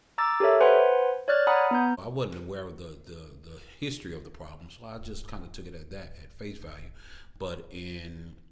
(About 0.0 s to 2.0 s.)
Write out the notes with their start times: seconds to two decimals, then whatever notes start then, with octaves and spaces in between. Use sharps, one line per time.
0.18 A#5 D6 E6 A6
0.40 G4 A4 A#4 C#5 E5
0.61 B4 C5 F#5 G#5 B5 C6
1.28 C#5 D5 F6 F#6 A6
1.47 F#5 G#5 A#5 B5 D#6
1.71 B3 A#5 G6